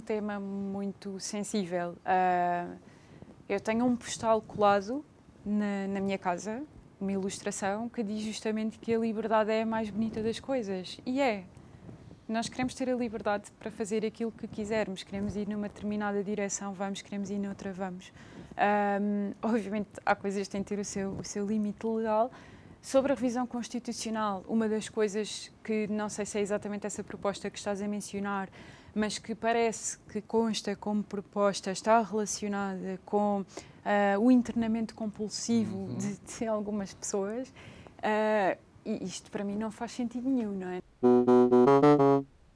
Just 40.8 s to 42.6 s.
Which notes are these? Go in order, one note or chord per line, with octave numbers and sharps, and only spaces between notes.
B2
B2
B2
C#3
D3
C#3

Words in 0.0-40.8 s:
tema muito sensível. Uh, eu tenho um postal colado na, na, minha casa uma ilustração que diz justamente que a liberdade é a mais bonita das coisas. E é nós queremos ter a liberdade para fazer aquilo que quisermos queremos ir numa determinada direção vamos queremos ir noutra vamos um, obviamente, há coisas que têm de ter o seu, o seu limite legal. Sobre a revisão constitucional, uma das coisas que não sei se é exatamente essa proposta que estás a mencionar, mas que parece que consta como proposta, está relacionada com uh, o internamento compulsivo uhum. de, de, algumas pessoas. Uh, e isto para mim não faz sentido nenhum, não é?